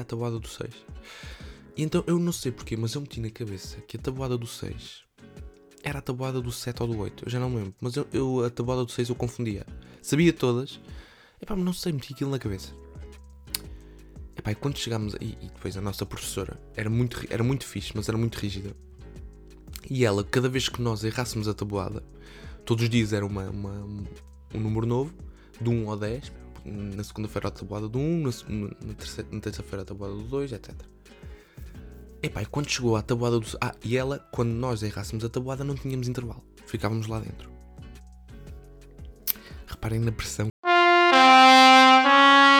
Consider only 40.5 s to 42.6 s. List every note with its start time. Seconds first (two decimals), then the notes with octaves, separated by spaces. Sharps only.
40.66 F4
41.12 C4
42.06 C#4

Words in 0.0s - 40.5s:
a tabuada do 6. E então eu não sei porquê, mas eu meti na cabeça que a tabuada do 6 era a tabuada do 7 ou do 8, eu já não lembro, mas eu, eu a tabuada do 6 eu confundia. Sabia todas, Epá, não sei, meti aquilo na cabeça. Epá, e quando chegámos aí, e depois a nossa professora era muito, era muito fixe, mas era muito rígida. E ela, cada vez que nós errássemos a tabuada, todos os dias era uma, uma um número novo, de 1 ao 10. Na segunda-feira a tabuada do 1, na, terceira, na terça-feira a tabuada do 2, etc. Epá, e quando chegou à tabuada do. Ah, e ela, quando nós errássemos a tabuada, não tínhamos intervalo. Ficávamos lá dentro. Reparem na pressão